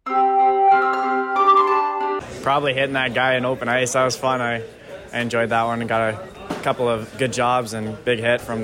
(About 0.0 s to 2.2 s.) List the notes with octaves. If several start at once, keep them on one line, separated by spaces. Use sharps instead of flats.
C4 G4 E6
C4 G4
C4 G4 F6
E6
F6
C4 G4
D4 G4 D6
D6
C6
D4 G4 A5
D4 G4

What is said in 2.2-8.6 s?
probably hitting that guy in open ice. That was fun. I, I enjoyed that one and got a couple of good jobs and big hit from